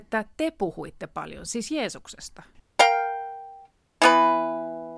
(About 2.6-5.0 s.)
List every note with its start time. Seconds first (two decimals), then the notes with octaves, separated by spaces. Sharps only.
2.79 A#4 F5 G5
4.02 E3 B3 B4